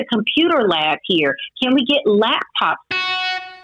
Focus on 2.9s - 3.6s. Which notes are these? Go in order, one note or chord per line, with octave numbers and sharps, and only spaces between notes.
F#4